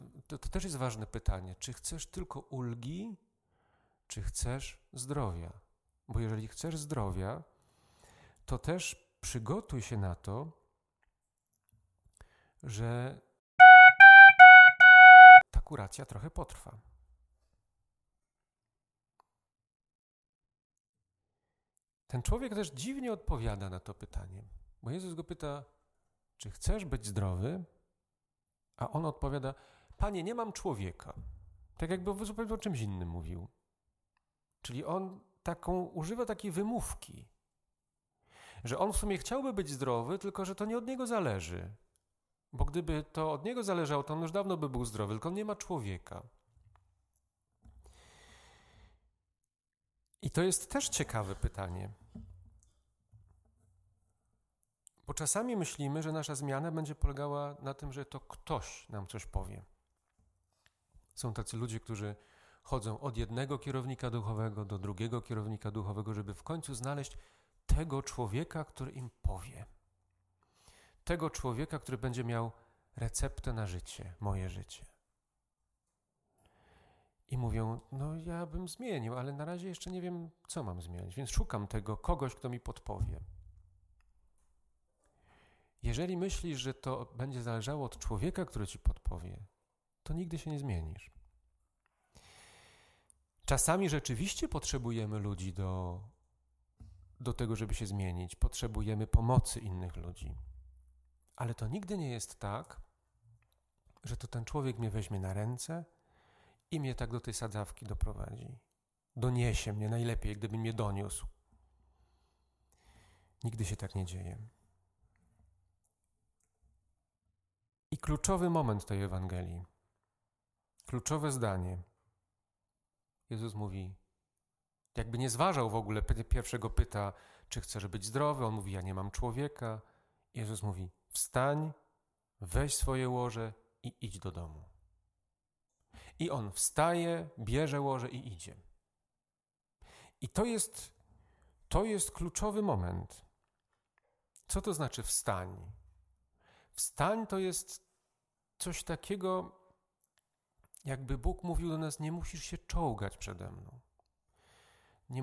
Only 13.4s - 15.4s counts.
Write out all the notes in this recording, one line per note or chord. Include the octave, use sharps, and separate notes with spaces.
F#5
G5
F#5
F#5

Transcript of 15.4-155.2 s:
ta kuracja trochę potrwa. Ten człowiek też dziwnie odpowiada na to pytanie, bo Jezus go pyta, czy chcesz być zdrowy? A on odpowiada, Panie, nie mam człowieka. Tak jakby zupełnie o czymś innym mówił. Czyli on taką, używa takiej wymówki, że on w sumie chciałby być zdrowy, tylko że to nie od niego zależy. Bo gdyby to od niego zależało, to on już dawno by był zdrowy, tylko on nie ma człowieka. I to jest też ciekawe pytanie. Bo czasami myślimy, że nasza zmiana będzie polegała na tym, że to ktoś nam coś powie. Są tacy ludzie, którzy chodzą od jednego kierownika duchowego do drugiego kierownika duchowego, żeby w końcu znaleźć tego człowieka, który im powie. Tego człowieka, który będzie miał receptę na życie, moje życie. I mówią: No, ja bym zmienił, ale na razie jeszcze nie wiem, co mam zmienić, więc szukam tego kogoś, kto mi podpowie. Jeżeli myślisz, że to będzie zależało od człowieka, który ci podpowie, to nigdy się nie zmienisz. Czasami rzeczywiście potrzebujemy ludzi do, do tego, żeby się zmienić. Potrzebujemy pomocy innych ludzi. Ale to nigdy nie jest tak, że to ten człowiek mnie weźmie na ręce i mnie tak do tej sadzawki doprowadzi. Doniesie mnie najlepiej, gdyby mnie doniósł. Nigdy się tak nie dzieje. I kluczowy moment tej Ewangelii, kluczowe zdanie– Jezus mówi, jakby nie zważał w ogóle, pierwszego pyta, czy chcesz być zdrowy, on mówi, ja nie mam człowieka. Jezus mówi, wstań, weź swoje łoże i idź do domu. I on wstaje, bierze łoże i idzie. I to jest, to jest kluczowy moment. Co to znaczy wstań? Wstań to jest coś takiego, jakby Bóg mówił do nas: Nie musisz się czołgać przede mną. Nie